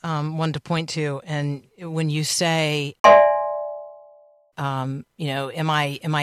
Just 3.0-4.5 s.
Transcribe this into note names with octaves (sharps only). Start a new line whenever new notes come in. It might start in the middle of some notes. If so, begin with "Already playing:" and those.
D5 E5 G#5 C6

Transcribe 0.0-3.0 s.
um, one to point to. And when you say